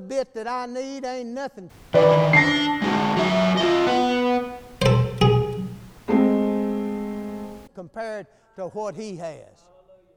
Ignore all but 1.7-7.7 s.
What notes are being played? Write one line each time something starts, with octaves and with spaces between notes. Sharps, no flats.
D#3 E3 B4 D5
D4 G#5 A5 A#6 C7
G#3 D#4 F#4
F#3 E5
F4 D#5
B3 B4
A4 C5
G#4
G#3 A3 C4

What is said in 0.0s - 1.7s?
bit that I need ain't nothing